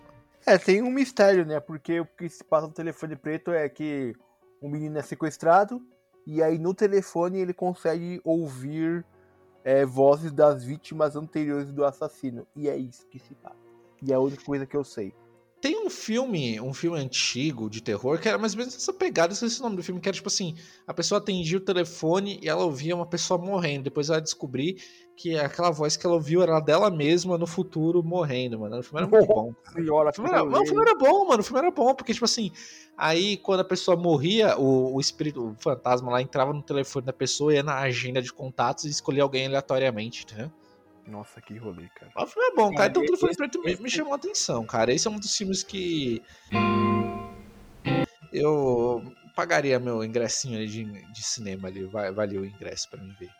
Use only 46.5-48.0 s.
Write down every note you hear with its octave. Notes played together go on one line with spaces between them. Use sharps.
G#2 G3 A#3 F4
C#3 E3 G3 C4